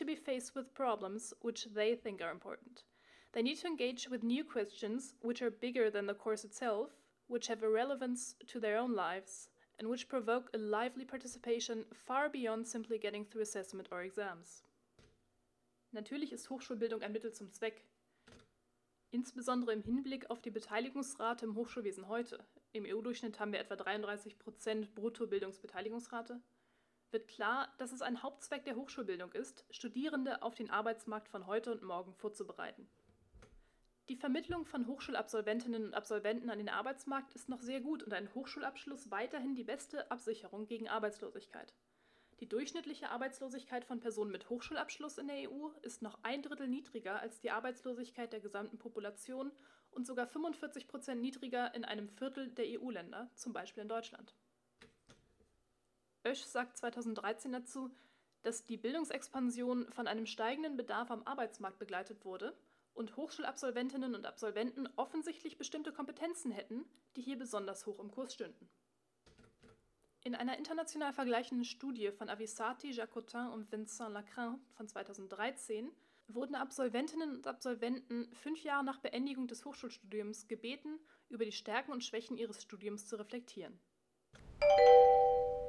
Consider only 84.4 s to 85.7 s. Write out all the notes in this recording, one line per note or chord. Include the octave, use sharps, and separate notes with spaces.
D5
G5
B4
G5